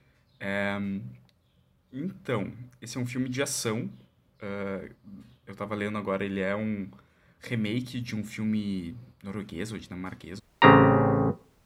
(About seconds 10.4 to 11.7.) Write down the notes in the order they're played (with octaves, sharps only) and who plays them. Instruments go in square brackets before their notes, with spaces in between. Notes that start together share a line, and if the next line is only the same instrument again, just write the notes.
[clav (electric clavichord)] A1 C#3 C4 G4 A#5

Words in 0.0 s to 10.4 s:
É, então, esse é um filme de ação uh, eu tava lendo agora, ele é um remake de um filme norueguês ou dinamarquês,